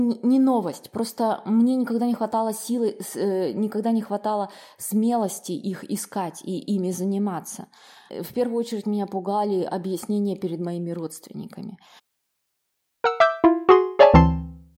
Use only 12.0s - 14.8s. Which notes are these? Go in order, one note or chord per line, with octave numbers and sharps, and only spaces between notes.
A#4 F#5 E6
E5 D6 E6 G6
E4 F4
F#4 G#4 C6
G#4 C#5 D5 E5 G#5 A5
D2 E3 C4 A5 C6 C7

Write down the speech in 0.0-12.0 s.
не новость. Просто мне никогда не хватало силы, э, никогда не хватало смелости их искать и ими заниматься. В первую очередь меня пугали объяснения перед моими родственниками.